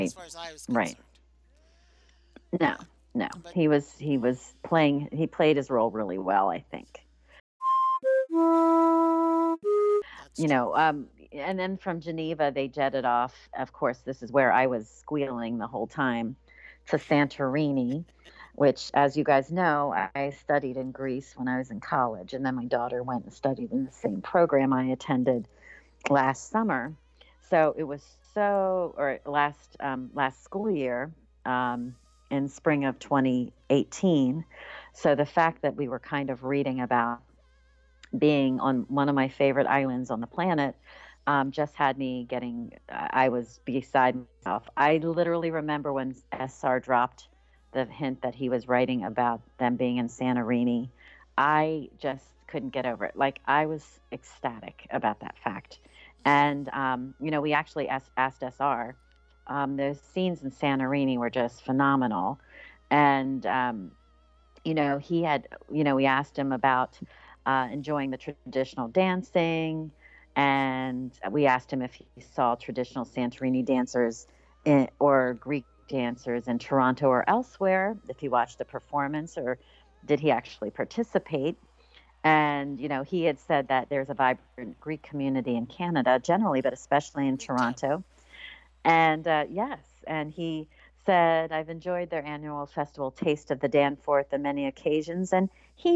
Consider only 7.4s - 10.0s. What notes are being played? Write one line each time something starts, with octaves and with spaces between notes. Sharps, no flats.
C6
C5
E4
G#4